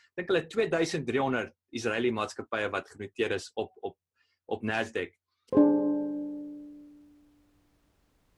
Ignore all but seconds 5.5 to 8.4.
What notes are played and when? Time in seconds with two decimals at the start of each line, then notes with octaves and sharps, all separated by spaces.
5.53 D4 G#4 C5